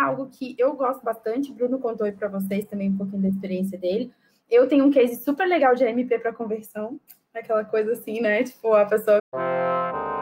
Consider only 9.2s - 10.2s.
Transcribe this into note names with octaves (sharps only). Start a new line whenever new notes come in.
C3 F3 C4
D#2 D3 G#3 C4 D#4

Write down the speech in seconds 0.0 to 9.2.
algo que eu gosto bastante. O Bruno contou aí para vocês também um pouquinho da experiência dele. Eu tenho um case super legal de MP para conversão. Aquela coisa assim, né? Tipo, a pessoa